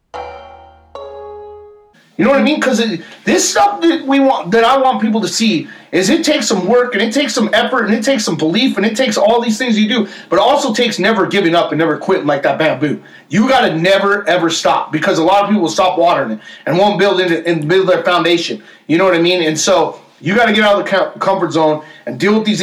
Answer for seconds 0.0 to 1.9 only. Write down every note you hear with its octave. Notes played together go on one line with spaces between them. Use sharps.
D#2 E3 F#3 F5 G5
G#4 C#5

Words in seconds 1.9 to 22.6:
You know what I mean? Because this stuff that we want, that I want people to see, is it takes some work and it takes some effort and it takes some belief and it takes all these things you do, but it also takes never giving up and never quitting like that bamboo. You got to never ever stop because a lot of people will stop watering it and won't build it and build their foundation. You know what I mean? And so you got to get out of the comfort zone and deal with these